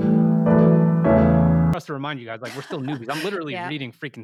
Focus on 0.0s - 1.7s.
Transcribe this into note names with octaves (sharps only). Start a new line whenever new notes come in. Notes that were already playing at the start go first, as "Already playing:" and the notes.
Already playing: A2 E3 G3 B4
F#2 E3 A3 B4 D5
E2 C#3 E3 A3 C#5 E5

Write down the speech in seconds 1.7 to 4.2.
us to remind you guys, like, we're still newbies. I'm literally yeah. reading freaking